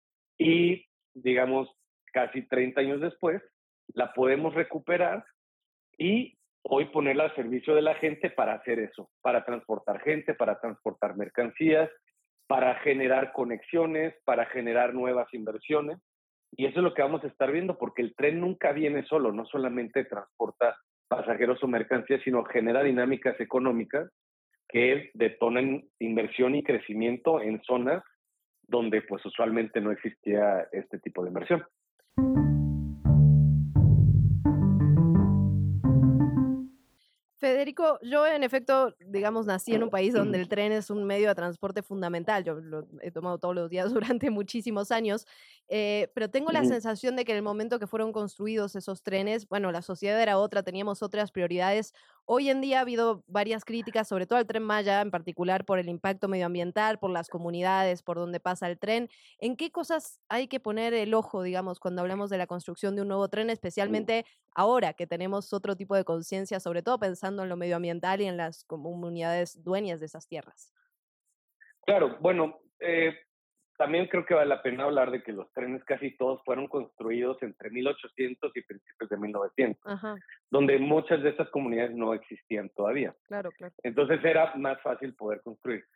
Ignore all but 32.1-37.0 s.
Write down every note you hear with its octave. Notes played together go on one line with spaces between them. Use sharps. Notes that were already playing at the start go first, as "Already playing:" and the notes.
C4
D2 D3 D4
D2 D3
A1 G2 D3
G1 G2 D3 D4
G3
D3
E3
G1 G2 D3 G3
D2 C3 C4
C4
D4
C4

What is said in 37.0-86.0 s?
Federico, yo en efecto, digamos, nací en un país donde el tren es un medio de transporte fundamental. Yo lo he tomado todos los días durante muchísimos años, eh, pero tengo la sensación de que en el momento que fueron construidos esos trenes, bueno, la sociedad era otra, teníamos otras prioridades. Hoy en día ha habido varias críticas, sobre todo al tren Maya, en particular por el impacto medioambiental, por las comunidades, por donde pasa el tren. ¿En qué cosas hay que poner el ojo, digamos, cuando hablamos de la construcción de un nuevo tren, especialmente ahora que tenemos otro tipo de conciencia, sobre todo pensando en lo medioambiental y en las comunidades dueñas de esas tierras? Claro, bueno, eh, también creo que vale la pena hablar de que los trenes casi todos fueron construidos entre 1800 y principios de 1900, Ajá, donde muchas de estas comunidades no existían todavía. claro, claro. Entonces era más fácil poder construir.